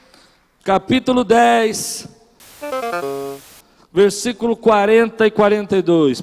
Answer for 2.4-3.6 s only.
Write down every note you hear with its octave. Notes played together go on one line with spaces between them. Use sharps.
D4
C4
A#3
F3
C#3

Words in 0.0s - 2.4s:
capítulo 10,